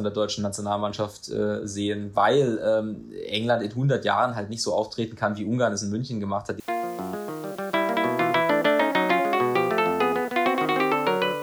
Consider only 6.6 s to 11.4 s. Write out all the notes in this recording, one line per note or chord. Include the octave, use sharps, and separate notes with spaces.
A#3 F4
F3
F#2
G#3
D#3
G3
G3
G3 E4
A#3
E4
B2
E3 F4
E3 E4
A3 D4
A3 D4
C#4 D#4
F#3 D#4
C#4 F4
G#3
F#4
B2
F3 G4
A3
A4
F2
B3 G#4
B3
B3 F4
C4 F#4
F#4
D#3
F#4
C4 G4
D3 A4
F#3 A#4
D3 B4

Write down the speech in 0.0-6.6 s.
der deutschen Nationalmannschaft äh, sehen, weil ähm, England in 100 Jahren halt nicht so auftreten kann, wie Ungarn es in München gemacht hat.